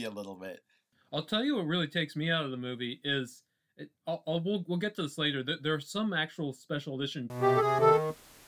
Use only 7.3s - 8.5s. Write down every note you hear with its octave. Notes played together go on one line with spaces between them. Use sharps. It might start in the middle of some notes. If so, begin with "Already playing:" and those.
Already playing: B2
C3 G4
A4
C3 G#4
D#3 A4